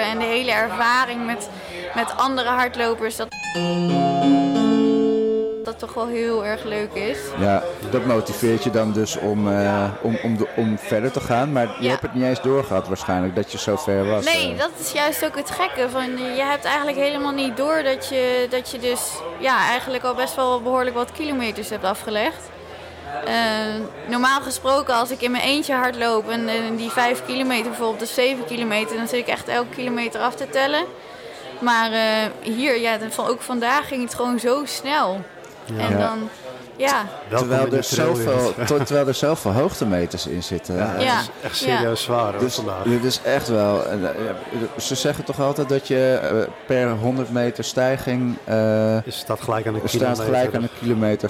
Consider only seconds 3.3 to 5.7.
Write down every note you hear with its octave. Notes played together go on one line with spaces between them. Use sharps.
G#5
A5
F3 A#5
C#3
C#3
A3